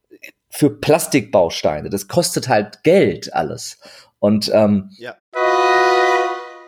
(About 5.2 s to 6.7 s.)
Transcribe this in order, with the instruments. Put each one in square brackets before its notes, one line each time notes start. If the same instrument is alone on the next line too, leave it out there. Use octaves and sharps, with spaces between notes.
[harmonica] F4 [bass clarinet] F#4 [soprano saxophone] B4 [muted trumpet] D#5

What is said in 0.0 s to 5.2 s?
für Plastikbausteine. Das kostet halt Geld alles. Und ähm, ja.